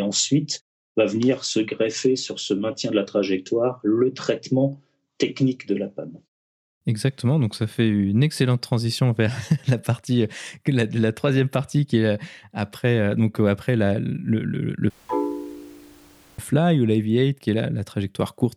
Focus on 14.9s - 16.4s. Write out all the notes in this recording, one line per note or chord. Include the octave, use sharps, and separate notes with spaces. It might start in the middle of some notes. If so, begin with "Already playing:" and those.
D4 F4 G#4 B4 A5 B5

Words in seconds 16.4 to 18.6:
fly ou l'aviate, qui est la, la, trajectoire court